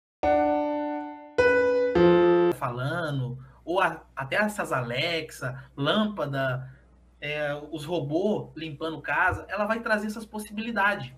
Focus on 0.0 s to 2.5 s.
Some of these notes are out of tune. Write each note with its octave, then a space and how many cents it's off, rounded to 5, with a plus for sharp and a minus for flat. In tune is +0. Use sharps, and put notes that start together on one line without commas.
D4 +10 F#5 +10
C#4 +0 B4 +0
F3 +0 A4 -30